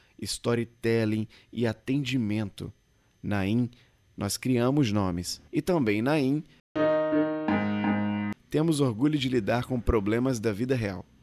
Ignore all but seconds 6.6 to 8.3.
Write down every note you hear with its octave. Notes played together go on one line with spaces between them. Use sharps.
D#3 D#4
D#3
G#2
G#2